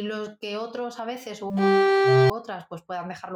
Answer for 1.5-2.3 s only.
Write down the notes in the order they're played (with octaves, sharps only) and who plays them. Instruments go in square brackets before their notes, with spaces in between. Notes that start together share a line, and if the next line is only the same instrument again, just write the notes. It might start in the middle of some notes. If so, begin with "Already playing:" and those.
Already playing: [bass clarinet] G3
[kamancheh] G4
[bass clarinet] C3